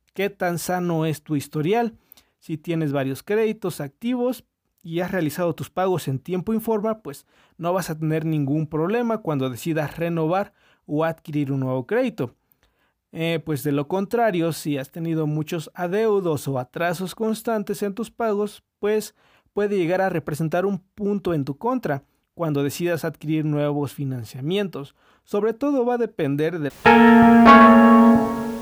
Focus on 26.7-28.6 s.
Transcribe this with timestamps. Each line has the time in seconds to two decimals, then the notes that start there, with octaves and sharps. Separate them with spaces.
26.86 A#3 A4 A#4 G#5
27.46 A3 C#4 C#5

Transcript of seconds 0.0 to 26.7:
qué tan sano es tu historial. Si tienes varios créditos activos y has realizado tus pagos en tiempo y forma, pues no vas a tener ningún problema cuando decidas renovar o adquirir un nuevo crédito. Eh, pues de lo contrario, si has tenido muchos adeudos o atrasos constantes en tus pagos, pues puede llegar a representar un punto en tu contra cuando decidas adquirir nuevos financiamientos. Sobre todo va a depender de